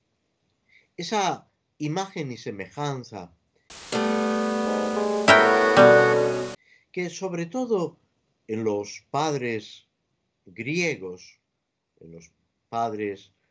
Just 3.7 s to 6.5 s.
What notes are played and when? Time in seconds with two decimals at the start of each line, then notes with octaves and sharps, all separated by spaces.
3.92 G3 A3 B3
4.66 G#2
4.96 G#3
5.28 A2 B3 E4 F#4 A#4 F#5 G5
5.77 B2 D3 G3 C#4